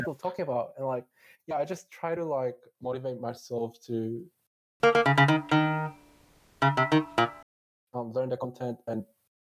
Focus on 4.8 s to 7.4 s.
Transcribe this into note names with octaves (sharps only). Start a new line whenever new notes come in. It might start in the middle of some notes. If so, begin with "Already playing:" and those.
A#3
A#3
C#3
C#3
D#3
D#3
C#3
C3
D#3
A#2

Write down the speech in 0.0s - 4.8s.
people talking about? And like yeah I just try to like motivate myself to